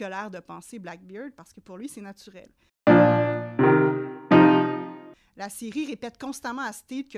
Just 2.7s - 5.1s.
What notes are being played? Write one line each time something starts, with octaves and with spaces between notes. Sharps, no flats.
A#2 F3 D4
C3 D#3
C3 F3 D#4